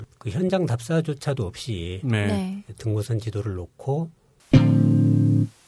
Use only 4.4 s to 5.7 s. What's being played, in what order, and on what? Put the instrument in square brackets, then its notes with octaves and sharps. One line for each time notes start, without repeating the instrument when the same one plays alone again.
[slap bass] A2 D3 F3 C4